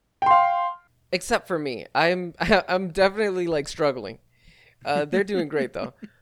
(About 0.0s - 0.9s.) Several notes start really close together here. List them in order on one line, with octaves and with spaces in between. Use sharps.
G5 C6 F5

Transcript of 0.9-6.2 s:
except for me, I'm I'm definitely like struggling. Uh, they're doing great though.